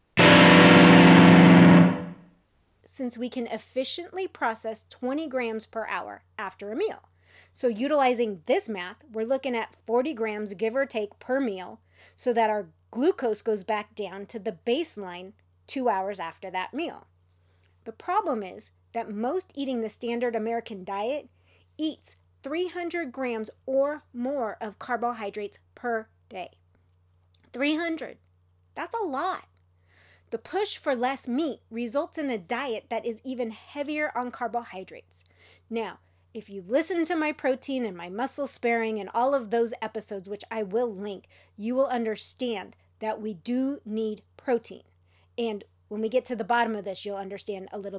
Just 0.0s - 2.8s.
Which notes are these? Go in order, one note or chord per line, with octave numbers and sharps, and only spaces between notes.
F3 G3 C4 D4 D#4 B4